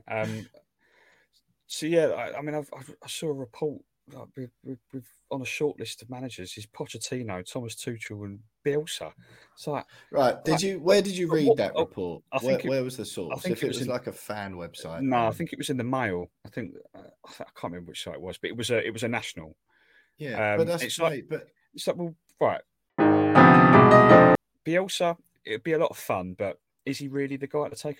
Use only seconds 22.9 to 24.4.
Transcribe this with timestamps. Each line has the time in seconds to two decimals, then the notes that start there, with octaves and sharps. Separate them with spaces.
22.98 G#1 G#2 D#3
23.35 D2 C3 F3 B3 D#6
23.54 D#6
23.72 C2 B2 G#3 D6
23.91 D#5
24.09 F1 D3 F3 C4 D#5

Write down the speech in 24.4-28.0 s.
Bielsa, it'd be a lot of fun, but is he really the guy to take